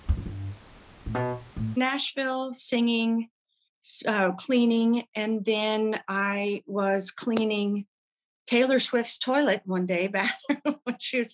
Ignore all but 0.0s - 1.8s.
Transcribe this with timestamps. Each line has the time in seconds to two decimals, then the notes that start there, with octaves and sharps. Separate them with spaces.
0.09 E2
0.17 F#2
0.26 G2
1.06 A2
1.15 B2
1.56 A2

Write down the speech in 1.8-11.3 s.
Nashville singing, uh, cleaning, and then I was cleaning Taylor Swift's toilet one day back when she was